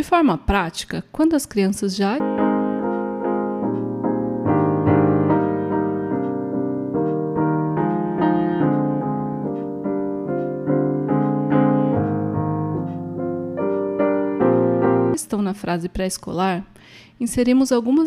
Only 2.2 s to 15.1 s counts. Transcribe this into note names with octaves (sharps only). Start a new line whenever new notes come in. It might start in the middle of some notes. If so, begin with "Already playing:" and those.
Already playing: G#3 C4 D#4 A#4
G#3 C4 D#4 A#4
G#3 C4 F4 A#4
G#3 C4 F4 A#4
A#2 G3 C4 D#4 G#4
A#2 G3 C4 D#4 G#4
G#2 D#3 A#3 D4 G4
G#2 D#3 A#3 D4 G4
G3 A#3 D#4
G3 A#3 D#4
C3 G3 A#3 D4
C3 G3 A#3 D4
D#3 G3 A#3 D#4 A#4
D#3 G3 A#3 D#4 A#4
F3 G#3 D#4
F3 G#3 D#4
D3 G#3 C4
D3 G#3 C4
G3 A#3 D4
G3 A#3 D4
D3 G3 C4 F4 C5
D3 G3 C4 F4 C5
D3 G#3 C4
D3 G#3 C4
G#2 D#3 A#3
G#2 D#3 A#3
F3 C4 F4
F3 C4 F4
G3 D4 G4 A#4 D5
G3 D4 G4 A#4 D5
A#2 F3 C4 G4 A#4
A#2 F3 C4 G4 A#4